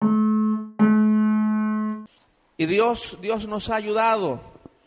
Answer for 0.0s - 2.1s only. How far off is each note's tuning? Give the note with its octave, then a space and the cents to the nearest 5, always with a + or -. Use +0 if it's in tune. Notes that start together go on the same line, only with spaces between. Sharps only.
A3 -35
A3 -45